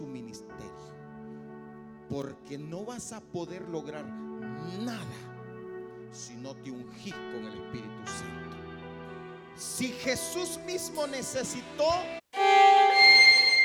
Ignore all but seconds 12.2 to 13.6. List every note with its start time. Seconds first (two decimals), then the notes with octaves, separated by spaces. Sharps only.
12.36 G4 G#4
12.93 C7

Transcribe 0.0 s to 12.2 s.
ministerio. Porque no vas a poder lograr nada si no te ungís con el Espíritu Santo. Si Jesús mismo necesitó